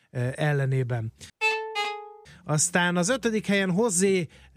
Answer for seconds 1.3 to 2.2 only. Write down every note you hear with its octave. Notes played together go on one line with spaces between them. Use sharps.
A4
G#4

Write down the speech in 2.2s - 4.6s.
Aztán az ötödik helyen José